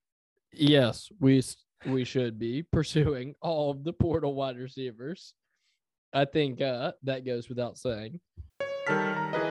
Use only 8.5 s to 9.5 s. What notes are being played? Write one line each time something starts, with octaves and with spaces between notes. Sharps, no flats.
C#5
D#3 G3 A4 A5 F6 B6
A#5
E3 G#4 B4 D#5